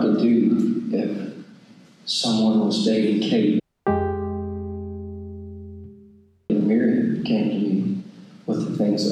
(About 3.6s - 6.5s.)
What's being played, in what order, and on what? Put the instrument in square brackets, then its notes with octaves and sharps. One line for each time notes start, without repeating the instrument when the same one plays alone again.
[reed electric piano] F2 G#3 G4